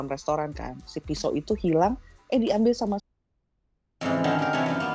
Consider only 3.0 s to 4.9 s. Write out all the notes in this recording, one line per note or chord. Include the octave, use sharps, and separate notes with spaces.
F2 G#2 C#3 E3
D3 D#3 F#3 C4 C#4
F#3 G4 A#4
C3 E3 D4 C#5 B5
F#2 D#3 F4
A#3 B3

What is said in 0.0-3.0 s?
restoran kan. Si pisau itu hilang, eh diambil sama